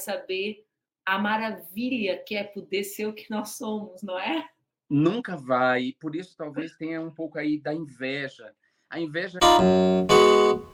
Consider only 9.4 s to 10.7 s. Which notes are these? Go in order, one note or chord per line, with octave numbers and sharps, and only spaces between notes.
D#4 F4 D5 A#5 B5
F#2
G#3 B3 F#4 F#5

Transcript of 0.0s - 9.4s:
saber a maravilha que é poder ser o que nós somos, não é? Nunca vai. Por isso, talvez tenha um pouco aí da inveja. A inveja